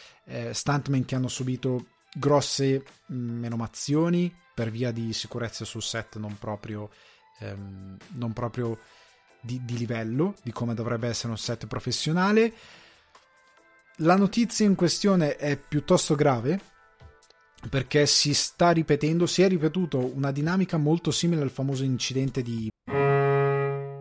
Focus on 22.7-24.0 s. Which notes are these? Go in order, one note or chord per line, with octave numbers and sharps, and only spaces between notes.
C#3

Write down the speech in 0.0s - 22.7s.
Eh, stuntman che hanno subito grosse menomazioni per via di sicurezza sul set non proprio, ehm, non proprio di, di livello, di come dovrebbe essere un set professionale. La notizia in questione è piuttosto grave perché si sta ripetendo, si è ripetuto una dinamica molto simile al famoso incidente di